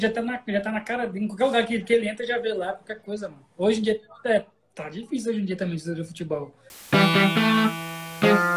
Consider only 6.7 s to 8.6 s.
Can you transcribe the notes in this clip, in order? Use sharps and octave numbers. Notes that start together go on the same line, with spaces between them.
E3 G3
G3
A3
F3 G#3